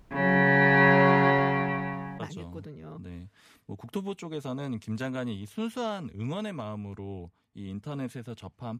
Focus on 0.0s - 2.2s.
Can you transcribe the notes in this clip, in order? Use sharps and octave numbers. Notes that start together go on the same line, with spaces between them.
C#3 F#3